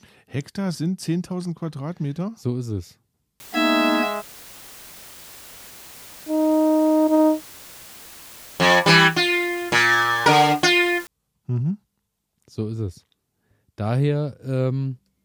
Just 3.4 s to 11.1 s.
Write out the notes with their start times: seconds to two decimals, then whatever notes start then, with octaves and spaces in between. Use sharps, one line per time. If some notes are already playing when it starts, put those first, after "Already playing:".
3.54 G#3 A#3 B3 D#4 E5 G#6
6.29 D#4
7.09 D#4
8.60 F2
8.86 E3 G3
9.16 F4
9.72 A#2
10.26 D3 A#4
10.63 F4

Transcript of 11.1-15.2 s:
Mhm. So ist es. Daher ähm,